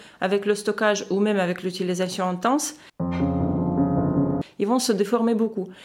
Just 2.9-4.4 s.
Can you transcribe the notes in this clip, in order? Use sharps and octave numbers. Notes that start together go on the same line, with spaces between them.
F2
C#3
G1
F3
C#3
G1
C#3